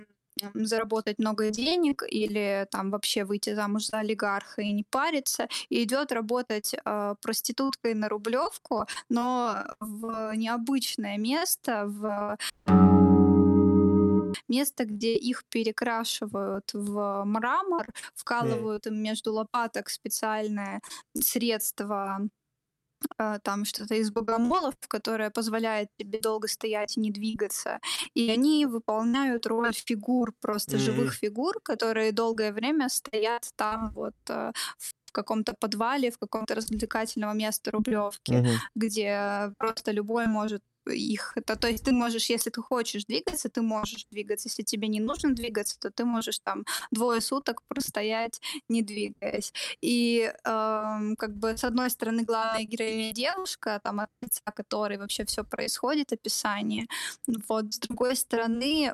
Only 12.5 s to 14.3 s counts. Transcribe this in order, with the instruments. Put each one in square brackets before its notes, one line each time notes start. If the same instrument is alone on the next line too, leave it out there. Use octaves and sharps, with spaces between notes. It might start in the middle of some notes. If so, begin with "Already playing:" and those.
[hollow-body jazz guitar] F#2 [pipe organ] G3 D#4 G#4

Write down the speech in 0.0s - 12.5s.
заработать много денег или там вообще выйти замуж за олигарха и не париться, и идет работать э, проституткой на Рублевку, но в необычное место, в